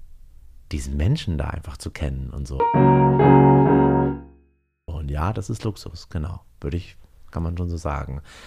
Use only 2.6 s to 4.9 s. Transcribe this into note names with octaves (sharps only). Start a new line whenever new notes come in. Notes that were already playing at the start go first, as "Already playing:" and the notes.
Already playing: A#4
C#2 C#3 F#3 A#3
C#2 C#3 F#3 A#3 G#4
C#2 C#3 F#3 A#3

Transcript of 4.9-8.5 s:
Und ja, das ist Luxus, genau, würde ich kann man schon so sagen.